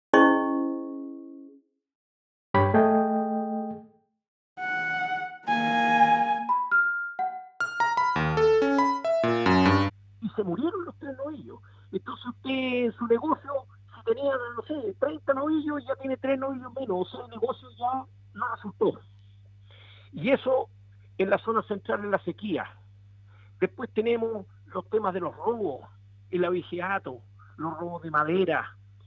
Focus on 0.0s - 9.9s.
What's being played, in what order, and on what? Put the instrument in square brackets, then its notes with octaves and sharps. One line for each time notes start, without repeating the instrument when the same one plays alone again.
[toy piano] C#4 E4 G#4 C5 D#5 C#6
[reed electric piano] G2 G4 C#5 B5
A3 G#4 D#5 G5
[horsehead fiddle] F#5
A#3 G#5
[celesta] B5
F6
F#5
[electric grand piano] F6
A#5
B5
D#2
A4
C#4
B5
E5
A#2
F#2
G2